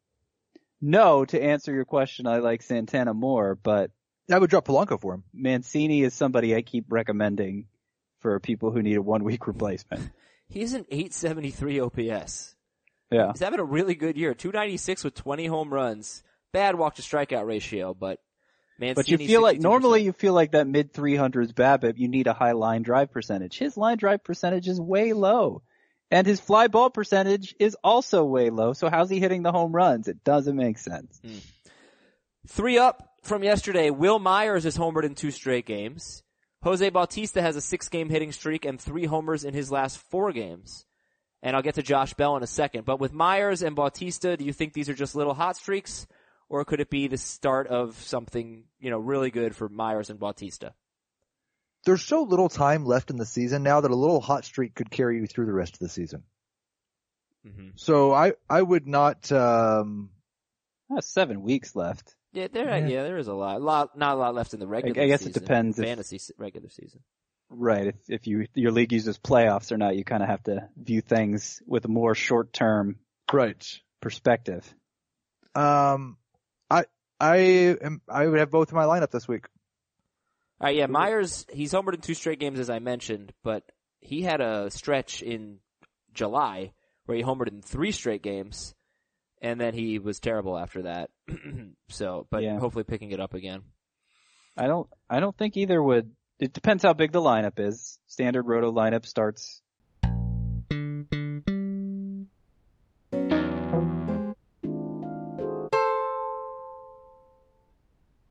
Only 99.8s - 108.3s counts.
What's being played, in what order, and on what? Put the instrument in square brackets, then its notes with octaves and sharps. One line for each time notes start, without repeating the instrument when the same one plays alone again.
[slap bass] A#1
D3
D3
G3
[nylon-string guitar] F#3 B3 C#4
[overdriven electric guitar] E2 [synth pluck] D#4
[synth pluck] E3 F3
[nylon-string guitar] G#3 G4 C5
[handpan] D#3 G#3 C4 D4 E4 F4
F5
E4 F#4 G#4 A4 C5
[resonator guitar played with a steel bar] A4 C5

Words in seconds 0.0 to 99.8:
No, to answer your question, I like Santana more, but I would drop Polanco for him. Mancini is somebody I keep recommending for people who need a one week replacement. He's an 873 OPS. Yeah. He's having a really good year. 296 with 20 home runs. Bad walk to strikeout ratio, but Mancini. But you feel like 62%. normally you feel like that mid 300s BABIP, you need a high line drive percentage. His line drive percentage is way low. And his fly ball percentage is also way low. So how's he hitting the home runs? It doesn't make sense. Hmm. Three up from yesterday. Wil Myers is homered in two straight games. Jose Bautista has a six game hitting streak and three homers in his last four games. And I'll get to Josh Bell in a second. But with Myers and Bautista, do you think these are just little hot streaks? Or could it be the start of something, you know, really good for Myers and Bautista? There's so little time left in the season now that a little hot streak could carry you through the rest of the season. Mm-hmm. So I, I would not, um, That's seven weeks left. Yeah, there, Yeah. yeah. there is a lot, lot, not a lot left in the regular I guess it depends if- Fantasy se- regular season. Right. If, if you, your league uses playoffs or not, you kind of have to view things with a more short term right. perspective. Um, I, I am, I would have both in my lineup this week. All right, yeah, Myers, he's homered in two straight games as I mentioned, but he had a stretch in July where he homered in three straight games, and then he was terrible after that. so, but Yeah. hopefully picking it up again. I don't, I don't think either would, it depends how big the lineup is. Standard roto lineup starts,